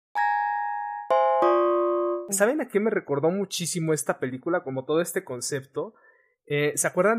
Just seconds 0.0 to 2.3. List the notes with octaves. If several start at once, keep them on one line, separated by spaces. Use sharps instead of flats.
G#5 A#5 G#6 A#6
C5 E5 G#5 C6
F4 D5 C6 C#6 D#6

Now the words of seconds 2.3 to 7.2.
¿saben a qué me recordó muchísimo esta película? Como todo este concepto. Eh, ¿Se acuerdan